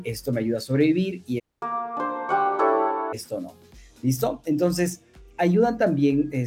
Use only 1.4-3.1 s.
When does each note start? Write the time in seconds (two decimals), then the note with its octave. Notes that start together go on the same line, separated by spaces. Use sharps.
1.62 A#3
1.97 D4 C5
2.29 G3 F#5 C#6
2.59 D4 E4 A4 C#5